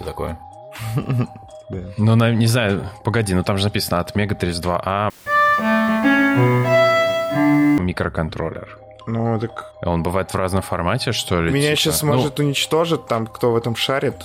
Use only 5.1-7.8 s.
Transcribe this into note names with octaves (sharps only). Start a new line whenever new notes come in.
D5
A3
C#4
B2
E5
D3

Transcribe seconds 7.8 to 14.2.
микроконтроллер. Ну, так Он бывает в разном формате, что ли? Меня типа? сейчас Ну, может уничтожить там, кто в этом шарит,